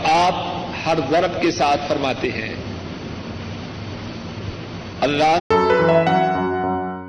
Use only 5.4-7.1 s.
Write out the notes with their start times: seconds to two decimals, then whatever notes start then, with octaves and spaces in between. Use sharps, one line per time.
5.50 F#2 A4
5.70 B4
5.79 E3
5.89 E5
6.07 F#2 F#5
6.35 F#2
6.63 F#2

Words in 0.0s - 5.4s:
آپ ہر ضرب کے ساتھ فرماتے ہیں، اللہ